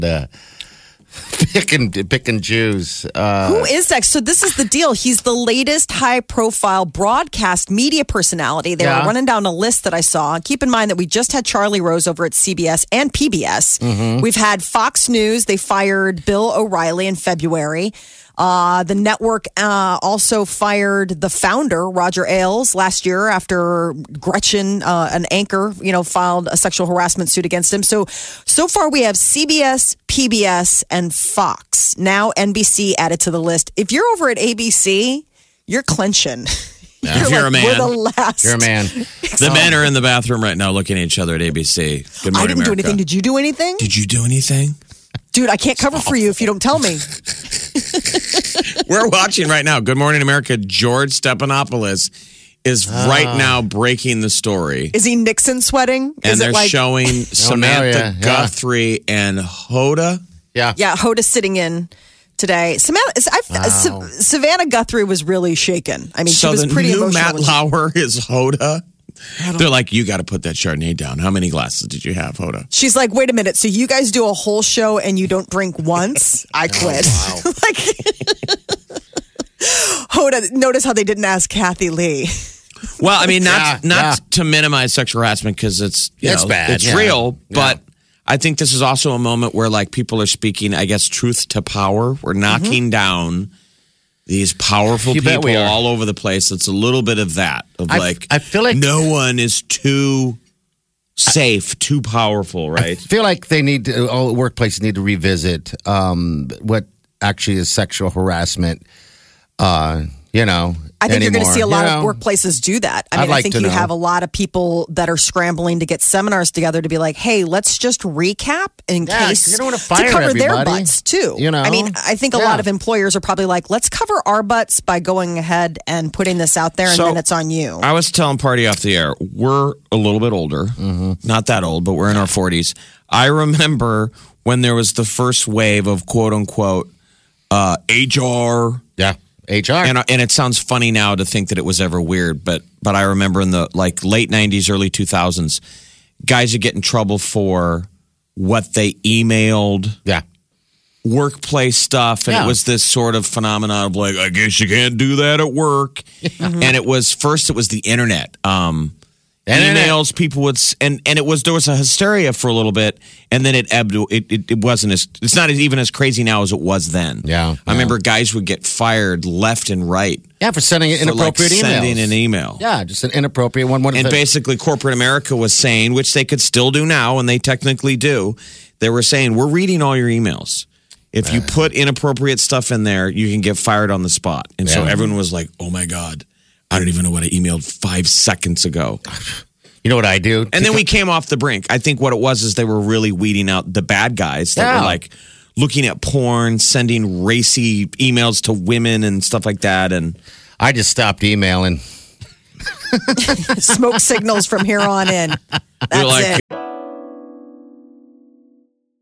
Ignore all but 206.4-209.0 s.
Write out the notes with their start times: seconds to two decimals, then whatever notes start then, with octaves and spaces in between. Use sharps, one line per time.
206.50 B3 C#4 D4 E4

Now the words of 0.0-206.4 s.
uh, pick and pick and choose. Uh, Who is next? So this is the deal. He's the latest high-profile broadcast media personality. They Yeah. were running down a list that I saw. Keep in mind that we just had Charlie Rose over at CBS and PBS. Mm-hmm. We've had Fox News. They fired Bill O'Reilly in February. Uh, the network uh, also fired the founder, Roger Ailes, last year after Gretchen, uh, an anchor, you know, filed a sexual harassment suit against him. So, so far we have CBS, PBS, and Fox. Now NBC added to the list. If you're over at ABC, you're clenching. If you're a man. We're the last. You're a man. The men are in the bathroom right now looking at each other at ABC. Good morning, I didn't do anything. Did you do anything? Did you do anything? Dude, I can't cover for you if you don't tell me. We're watching right now. Good Morning America. George Stephanopoulos is right Ah. now breaking the story. Is he Nixon sweating? and Is they're it like, showing Samantha yeah, yeah. Guthrie and Hoda. Yeah. yeah, Hoda's sitting in today. Samantha, I, uh, Sa- Savannah Guthrie was really shaken. I mean, so she was the pretty new emotional. Matt when she- Lauer is Hoda. They're like, you got to put that Chardonnay down. How many glasses did you have, Hoda? She's like, wait a minute. So you guys do a whole show and you don't drink once? I quit. like, Hoda, notice how they didn't ask Kathie Lee. Well, I mean, not Yeah, not yeah. to minimize sexual harassment because it's you It's know, bad, it's yeah. real, but I think this is also a moment where like people are speaking, I guess, truth to power. We're knocking down these powerful You people all over the place. It's a little bit of that of I- like I feel like- no one is too safe, too powerful, right? I feel like they need to, all workplaces need to revisit um, what actually is sexual harassment. Uh, you know, I think you're going to see a lot You of workplaces do that. I I'd mean, I think you know. have a lot of people that are scrambling to get seminars together to be like, "Hey, let's just recap in Yeah, case you don't wanna to fire cover their butts too." you know? I mean, I think a Yeah. lot of employers are probably like, "Let's cover our butts by going ahead and putting this out there, and So- then it's on you." I was telling Party off the air, we're a little bit older, not that old, but we're in our 40s. I remember when there was the first wave of quote unquote uh, HR. Yeah, HR. And, and it sounds funny now to think that it was ever weird, but but I remember in the like late 90s, early 2000s, guys would get in trouble for what they emailed yeah, workplace stuff and Yeah. it was this sort of phenomenon of like i guess you can't do that at work and it was first it was the internet um Internet. emails people would and and it was there was a hysteria for a little bit and then it ebbed it, it, it wasn't as it's not as, even as crazy now as it was then Yeah, i yeah. remember guys would get fired left and right yeah, for sending like inappropriate sending an email yeah, just an inappropriate one. One and basically, corporate America was saying, which they could still do now, and they technically do. They were saying, "We're reading all your emails. If you put inappropriate stuff in there, you can get fired on the spot." And so everyone was like, "Oh my god, I don't even know what I emailed five seconds ago." you know what I do? And then we came off the brink. I think what it was is they were really weeding out the bad guys that Yeah. were like looking at porn, sending racy emails to women and stuff like that. And I just stopped emailing. Smoke signals from here on in. That's You're like,